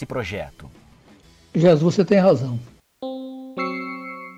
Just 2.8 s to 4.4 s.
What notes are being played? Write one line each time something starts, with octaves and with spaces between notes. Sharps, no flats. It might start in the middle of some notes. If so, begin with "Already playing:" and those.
C4
F#3 C4 C#6 E6 C7 C#7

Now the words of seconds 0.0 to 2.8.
projeto. Jesus, você tem razão.